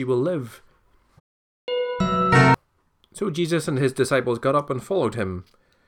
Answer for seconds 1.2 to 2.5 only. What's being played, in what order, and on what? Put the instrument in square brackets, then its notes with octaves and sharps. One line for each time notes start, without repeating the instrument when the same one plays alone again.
[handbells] B4
[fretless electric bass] F#3 [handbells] E5 E6
[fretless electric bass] C3 [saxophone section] A3 A#4 E5 [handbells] D#4 F#5 A#5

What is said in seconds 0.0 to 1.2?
will live.